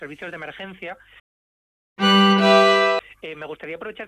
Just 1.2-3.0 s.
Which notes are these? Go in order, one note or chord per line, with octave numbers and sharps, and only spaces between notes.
G3 G4 B4 F#6
G4 B4 E5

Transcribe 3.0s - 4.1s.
eh, me gustaría aprovechar